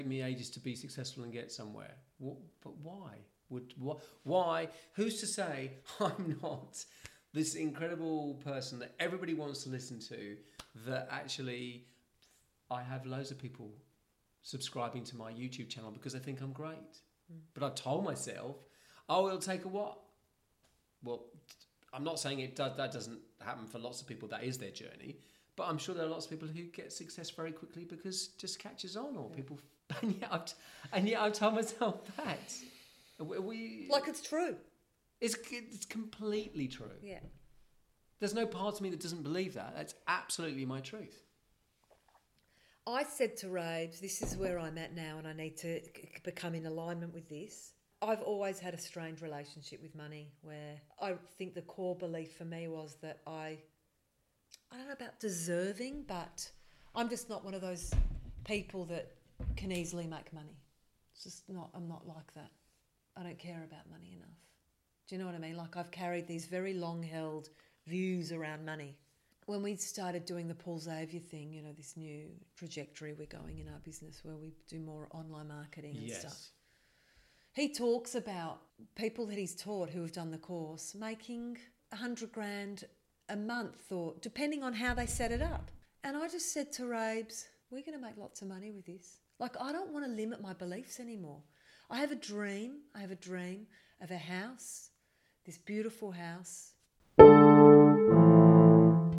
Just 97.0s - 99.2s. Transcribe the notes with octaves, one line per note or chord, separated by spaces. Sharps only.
D3 G#3 A4
A2 E3 F3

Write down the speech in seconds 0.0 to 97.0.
me ages to be successful and get somewhere. What, but why? Would wh- why? Who's to say I'm not this incredible person that everybody wants to listen to? That actually I have loads of people subscribing to my YouTube channel because they think I'm great. But I've told myself, oh, it'll take a what? Well, I'm not saying it does, that doesn't happen for lots of people. That is their journey. But I'm sure there are lots of people who get success very quickly because it just catches on, or people. And yet, I've, and yet I've told myself that. We, Like it's true. it's it's completely true. Yeah. There's no part of me that doesn't believe that. That's absolutely my truth. I said to Rabes, this is where I'm at now, and I need to become in alignment with this. I've always had a strange relationship with money where I think the core belief for me was that I, I don't know about deserving, but I'm just not one of those people that can easily make money. It's just not, I'm not like that. I don't care about money enough. Do you know what I mean? Like I've carried these very long held views around money. When we started doing the Paul Xavier thing, you know, this new trajectory we're going in our business where we do more online marketing and stuff. He talks about people that he's taught who have done the course making a hundred grand a month or depending on how they set it up. And I just said to Rabes, we're going to make lots of money with this. Like, I don't want to limit my beliefs anymore. I have a dream. I have a dream of a house, this beautiful house,